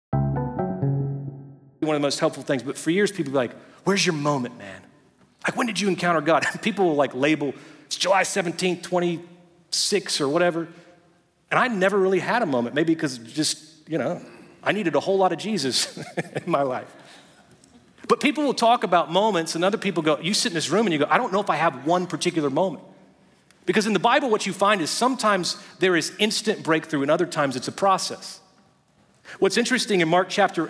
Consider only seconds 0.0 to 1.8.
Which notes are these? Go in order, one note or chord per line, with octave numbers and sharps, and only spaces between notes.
C#2 E5 G5
B3 F#5 A5
F#3 E5 G5
C#3